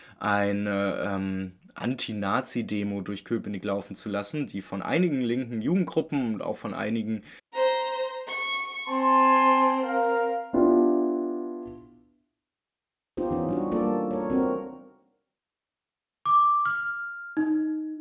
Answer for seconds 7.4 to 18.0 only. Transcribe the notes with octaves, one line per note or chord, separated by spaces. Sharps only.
C5 A#5
C#6
C4 G#5 A5 C6
A#4 F5
B3 D4 E4 F4 G4
B3 D#4 F4 G4 C5
E3 C#4 D#4
G3 D4 F#4
G3 A#3 F4 A4 D5
A#4 C#5
C4 F#4 A#4
D6
F6
D#4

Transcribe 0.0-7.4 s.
eine ähm, Anti-Nazi-Demo durch Köpenick laufen zu lassen, die von einigen linken Jugendgruppen und auch von einigen